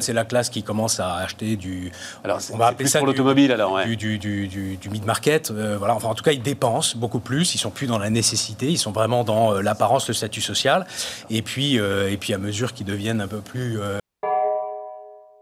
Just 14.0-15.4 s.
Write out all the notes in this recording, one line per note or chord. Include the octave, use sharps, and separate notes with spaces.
G#4 D#5 F#5 G#5 B5